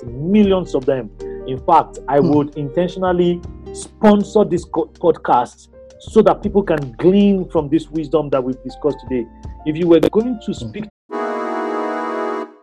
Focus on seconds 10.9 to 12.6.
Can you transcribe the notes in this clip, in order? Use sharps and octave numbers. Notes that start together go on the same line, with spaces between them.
A#3 B3 D#4 E4 F#4 G#4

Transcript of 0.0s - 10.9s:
Millions of them. In fact, I mm. would intentionally sponsor this podcast so that people can glean from this wisdom that we've discussed today. If you were going to hmm. speak